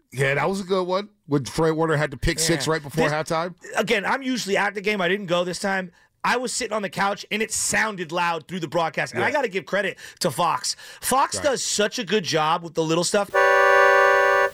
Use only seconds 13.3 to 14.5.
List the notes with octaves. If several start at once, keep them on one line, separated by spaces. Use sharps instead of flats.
G4 B4 C#5 D5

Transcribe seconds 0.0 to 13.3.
Yeah, that was a good one. When Fred Warner had to pick six right before This- halftime. again, I'm usually at the game. I didn't go this time. I was sitting on the couch and it sounded loud through the broadcast. And Yeah. I got to give credit to Fox. Fox Right. does such a good job with the little stuff.